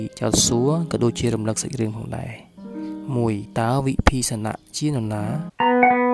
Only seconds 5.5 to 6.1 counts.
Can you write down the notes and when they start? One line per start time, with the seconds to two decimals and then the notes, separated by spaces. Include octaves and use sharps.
5.60 B3 A#5
5.83 F#5
5.90 B3